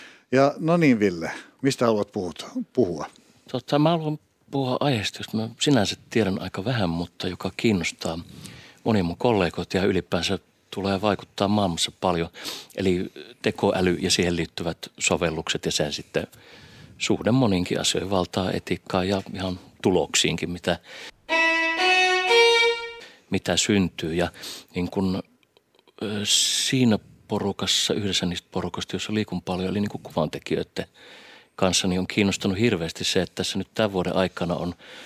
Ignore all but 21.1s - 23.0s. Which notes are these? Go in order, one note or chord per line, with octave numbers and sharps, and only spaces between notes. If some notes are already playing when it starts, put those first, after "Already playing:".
E4
F#4
A#4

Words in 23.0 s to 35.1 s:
mitä syntyy. Ja niin kun, siinä porukassa, yhdessä niistä porukasta, jossa liikun paljon, eli niin kuin kuvantekijöiden kanssa, niin on kiinnostanut hirveästi se, että tässä nyt tämän vuoden aikana on